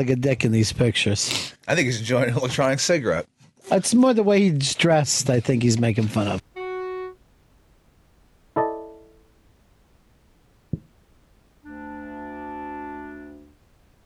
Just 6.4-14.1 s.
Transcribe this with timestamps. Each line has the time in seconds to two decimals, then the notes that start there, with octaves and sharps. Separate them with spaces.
6.57 F#4
8.56 E4 A4 D5 D#5 A5
11.65 D2 D4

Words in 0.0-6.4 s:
like a dick in these pictures. I think he's enjoying an electronic cigarette. It's more the way he's dressed. I think he's making fun of.